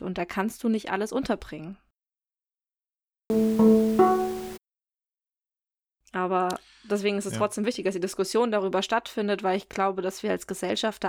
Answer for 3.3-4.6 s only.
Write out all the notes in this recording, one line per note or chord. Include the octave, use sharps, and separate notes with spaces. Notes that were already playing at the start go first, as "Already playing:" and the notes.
Already playing: A3
A3
F#4